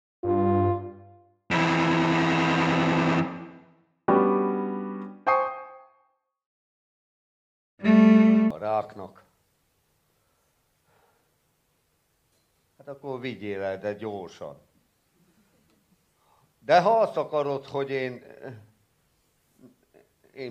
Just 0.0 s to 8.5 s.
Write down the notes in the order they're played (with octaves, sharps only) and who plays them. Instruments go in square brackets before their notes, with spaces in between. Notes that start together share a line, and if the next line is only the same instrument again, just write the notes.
[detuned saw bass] G2 [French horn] F4
[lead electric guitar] F2 E3
[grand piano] G3 B3 C#4 D4 F#4 G4
C5 G5 G#5 C#6 D#6 C7
[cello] G3 A3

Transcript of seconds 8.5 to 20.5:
a ráknak. Hát akkor vigyél el, de gyorsan. De ha azt akarod, hogy én, én